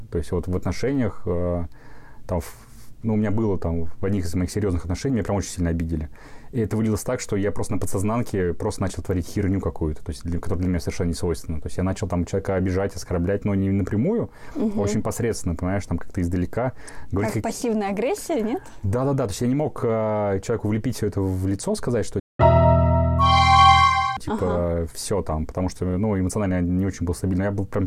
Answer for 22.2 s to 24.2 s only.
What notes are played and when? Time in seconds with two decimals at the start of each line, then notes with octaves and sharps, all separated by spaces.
22.39 E2 B2 D#5 E5 A#5
23.19 G5 C6 C#6